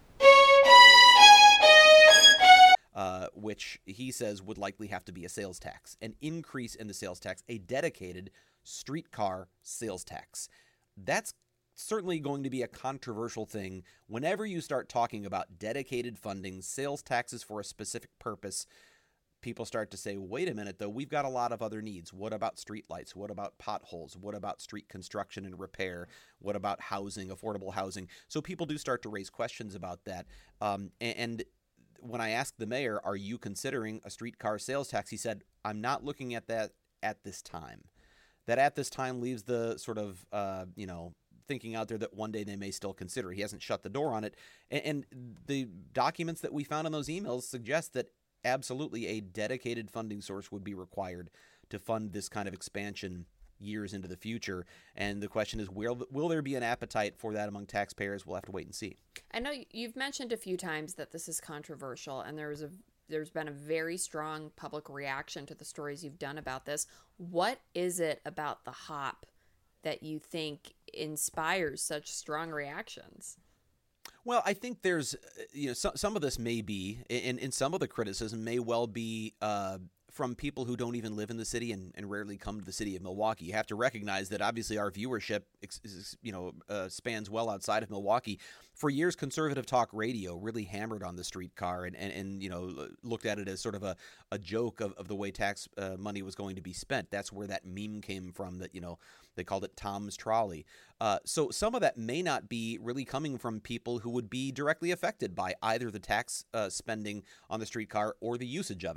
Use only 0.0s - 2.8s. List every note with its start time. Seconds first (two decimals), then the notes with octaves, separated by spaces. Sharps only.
0.22 C#5
0.67 B5
1.18 G#5
1.64 D#5
2.10 G#6
2.42 F#5